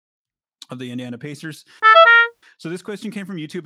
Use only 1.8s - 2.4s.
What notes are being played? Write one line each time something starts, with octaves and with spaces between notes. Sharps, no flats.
A4
E5
A#4